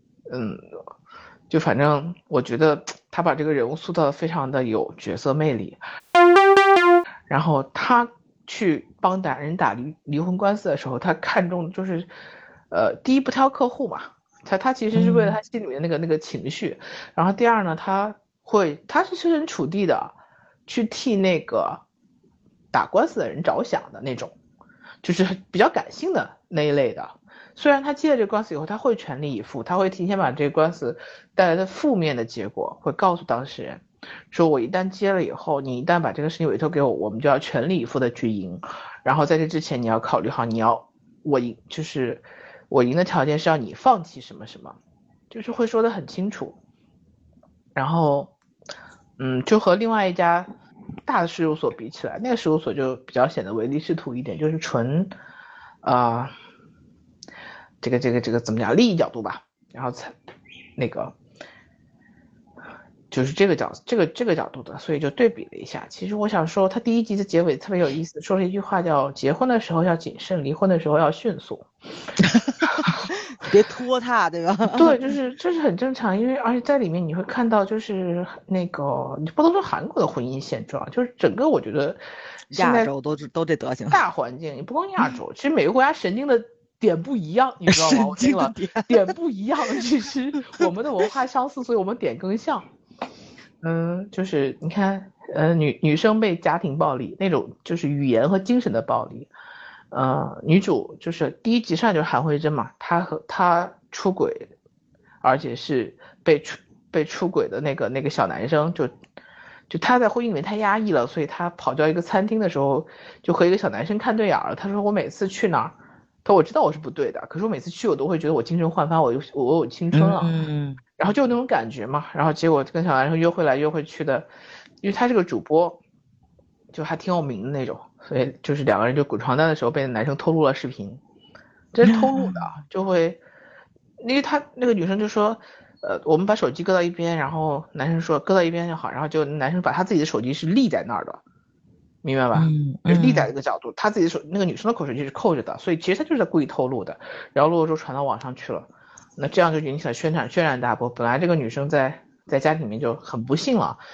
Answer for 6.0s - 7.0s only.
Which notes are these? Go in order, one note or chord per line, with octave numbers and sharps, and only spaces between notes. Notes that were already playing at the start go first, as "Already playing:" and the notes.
F4
G4
G4
F4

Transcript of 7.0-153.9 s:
然后他去帮打人打离离婚官司的时候，他看中就是呃，第一不挑客户嘛，他他其实是为了他心里面那个那个情绪，然后第二呢，他会他是设身处地的去替那个。打官司的人着想的那种，就是比较感性的那一类的。虽然他接了这个官司以后，他会全力以赴，他会提前把这个官司带来的负面的结果会告诉当事人，说我一旦接了以后，你一旦把这个事情委托给我，我们就要全力以赴的去赢。然后在这之前，你要考虑好，你要我赢，就是我赢的条件是要你放弃什么什么，就是会说的很清楚。然后，嗯，就和另外一家。大的事务所比起来，那个事务所就比较显得唯利是图一点，就是纯，啊，这个这个这个怎么讲利益角度吧，然后才那个，就是这个角这个这个角度的，所以就对比了一下。其实我想说，他第一集的结尾特别有意思，说了一句话叫“结婚的时候要谨慎，离婚的时候要迅速”。别拖沓，对吧？对，就是这是很正常，因为而且在里面你会看到，就是那个你不能说韩国的婚姻现状，就是整个我觉得亚洲都都这德行。大环境你不光亚洲，其实每个国家神经的点不一样，你知道吗？我听了点不一样，其实我们的文化相似，所以我们点更像。嗯，就是你看，呃，女女生被家庭暴力那种，就是语言和精神的暴力。呃，女主就是第一集上就是韩慧珍嘛，她和她出轨，而且是被出被出轨的那个那个小男生，就就她在婚姻里面太压抑了，所以她跑到一个餐厅的时候，就和一个小男生看对眼了。她说我每次去那儿，她我知道我是不对的，可是我每次去我都会觉得我精神焕发，我有我有青春了，嗯，然后就那种感觉嘛，然后结果跟小男生约会来约会去的，因为他是个主播，就还挺有名的那种。所以就是两个人就滚床单的时候被男生偷录了视频，这是偷录的， 就会，因为他那个女生就说，呃，我们把手机搁到一边，然后男生说搁到一边就好，然后就男生把他自己的手机是立在那儿的，明白吧？嗯，就是立在一个角度，他自己的手那个女生的口水机是扣着的，所以其实他就是在故意偷录的，然后录了之后传到网上去了，那这样就引起了宣传轩然大波。本来这个女生在在家里面就很不幸了，